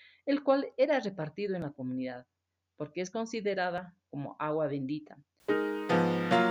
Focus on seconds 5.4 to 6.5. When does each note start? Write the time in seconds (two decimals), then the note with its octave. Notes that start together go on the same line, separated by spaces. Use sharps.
5.48 G#3 D#4 A#4
5.89 G#2 F3 B3
6.31 F#3 A#3 F4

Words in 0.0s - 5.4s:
el cual era repartido en la comunidad, porque es considerada como agua bendita,